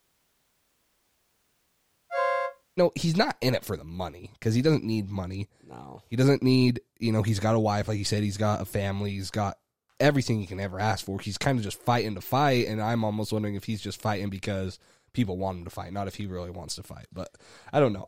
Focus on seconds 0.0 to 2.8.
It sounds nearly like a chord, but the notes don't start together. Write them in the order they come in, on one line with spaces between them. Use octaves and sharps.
F5 C#5 C5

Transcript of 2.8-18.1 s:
know he's not in it for the money because he doesn't need money. no, He doesn't need, you know, he's got a wife, like you said, he's got a family, he's got everything he can ever ask for. He's kind of just fighting to fight, and I'm almost wondering if he's just fighting because people want him to fight, not if he really wants to fight. But I don't know.